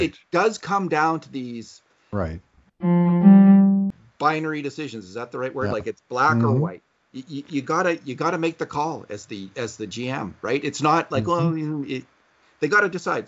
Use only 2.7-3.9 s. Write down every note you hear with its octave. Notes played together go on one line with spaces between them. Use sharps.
F3
G3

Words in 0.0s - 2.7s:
it, it, does come down to these right